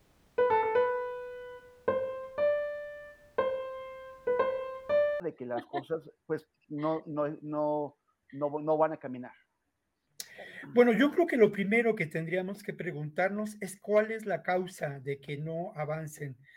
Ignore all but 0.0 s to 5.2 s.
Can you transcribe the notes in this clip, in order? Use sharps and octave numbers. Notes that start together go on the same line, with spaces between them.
B4
A4
A4
B4
C5
D5
C5
B4
C5
D5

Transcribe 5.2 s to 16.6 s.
de que las cosas pues no, no, no, no, no van a caminar? Bueno, yo creo que lo primero que tendríamos que preguntarnos es cuál es la causa de que no avancen